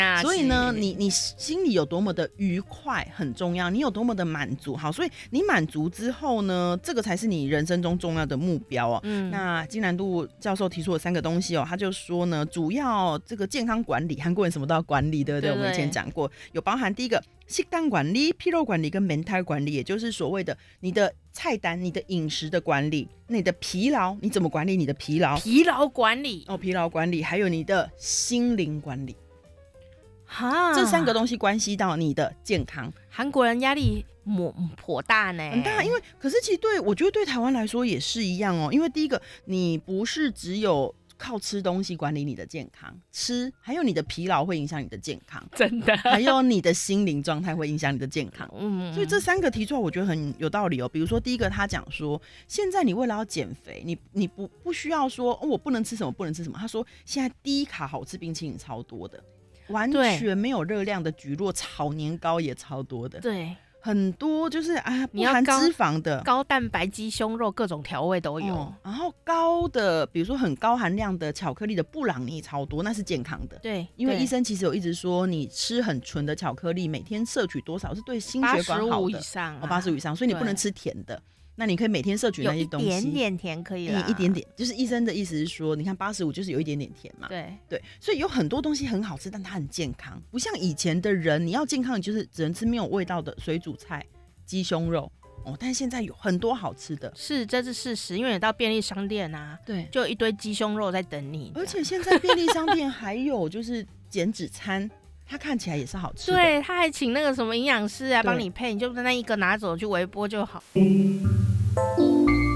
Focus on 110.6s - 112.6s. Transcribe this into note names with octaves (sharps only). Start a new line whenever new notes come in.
D#3 F#3 G3
F#2 A2
C5 E5 A5
B3 D4 F4
A#1 D6 C7 C#7